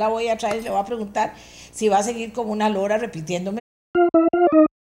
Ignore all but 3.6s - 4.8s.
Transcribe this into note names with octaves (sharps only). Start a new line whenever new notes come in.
F4 F5
E4 E5
F4 F5
D5
D#4 D#5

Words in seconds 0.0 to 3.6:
la voy a traer? Le voy a preguntar si va a seguir como una lora repitiéndome